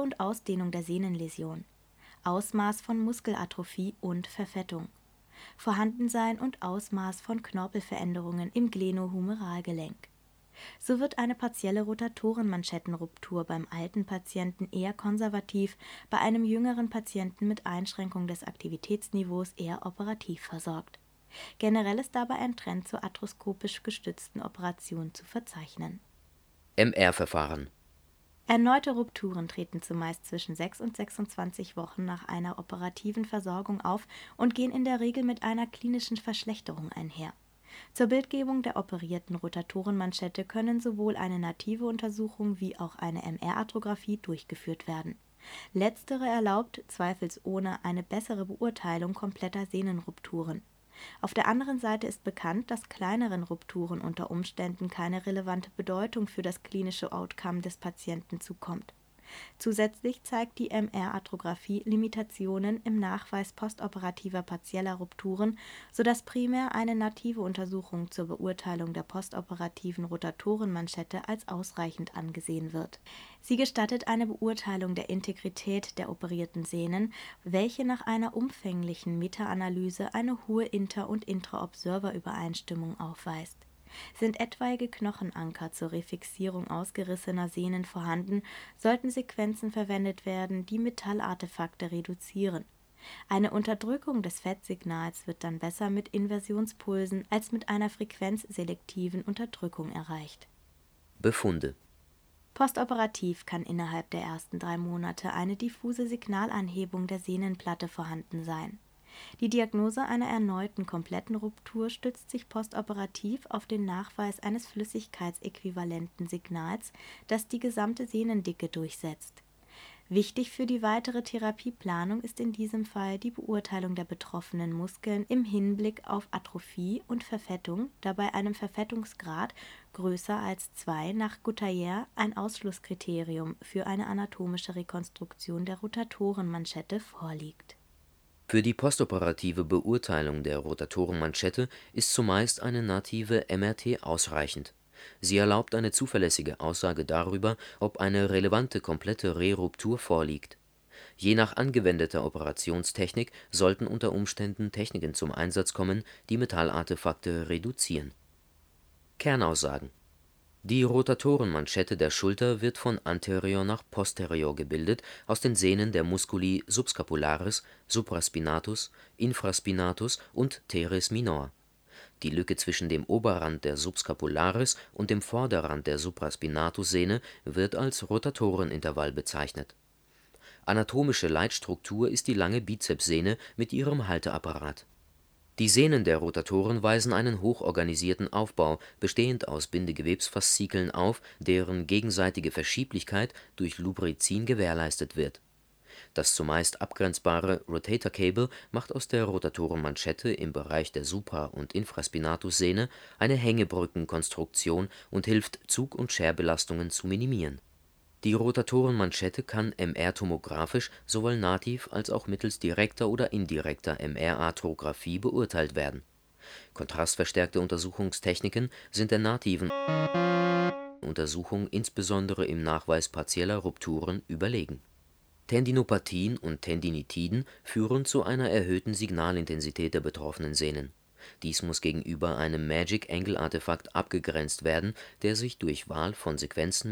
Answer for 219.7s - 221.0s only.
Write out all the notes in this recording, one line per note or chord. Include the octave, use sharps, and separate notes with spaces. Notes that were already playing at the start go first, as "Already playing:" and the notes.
Already playing: C#4
D#3
F3